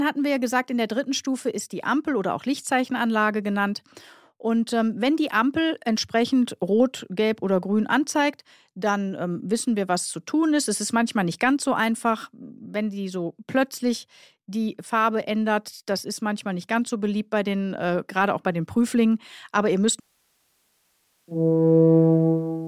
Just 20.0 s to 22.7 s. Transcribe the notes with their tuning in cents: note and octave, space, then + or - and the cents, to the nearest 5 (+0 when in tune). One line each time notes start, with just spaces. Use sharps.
E3 -25